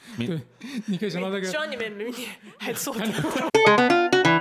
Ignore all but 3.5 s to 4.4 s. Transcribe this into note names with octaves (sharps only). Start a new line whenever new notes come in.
A4
G#3
B3
F4
F#4
E3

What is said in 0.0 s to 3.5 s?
明 对，你可以想到这个希望你们明年还做 得